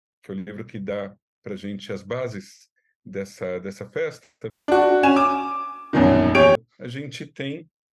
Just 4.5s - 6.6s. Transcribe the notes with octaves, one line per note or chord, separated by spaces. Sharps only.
D4 F#4
C#4 G#5 E7
D6
A#1 F#2 B2 D#3
E2 G4 C#5 G5 D7 F7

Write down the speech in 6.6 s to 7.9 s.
A gente tem